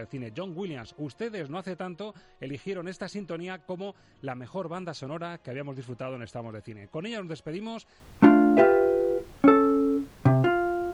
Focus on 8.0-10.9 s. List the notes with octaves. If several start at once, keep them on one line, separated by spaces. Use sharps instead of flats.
A3 D4 F4
F4 G4 B4 E5
C#4 A4
C3
F4